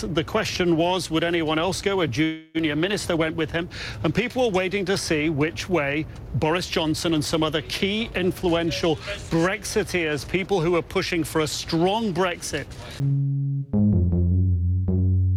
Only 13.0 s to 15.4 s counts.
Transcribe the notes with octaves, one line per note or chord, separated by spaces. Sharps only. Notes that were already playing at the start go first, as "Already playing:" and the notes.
Already playing: C#3
G#2
F2
F2
F#2
F2
F#2
F#2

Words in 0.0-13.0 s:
The question was, would anyone else go? A junior minister went with him. And people were waiting to see which way Boris Johnson and some other key influential Brexiteers, people who were pushing for a strong Brexit,